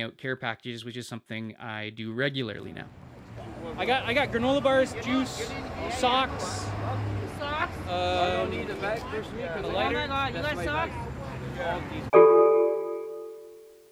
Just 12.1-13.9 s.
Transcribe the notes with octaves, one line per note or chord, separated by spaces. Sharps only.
F4 G4 A4 D5 G#5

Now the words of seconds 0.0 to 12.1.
out care packages, which is something I do regularly now. I got I got granola bars, juice, socks. Socks? Uh, I don't need a bag for me. a Oh lighter. my god, you That's got my socks? All these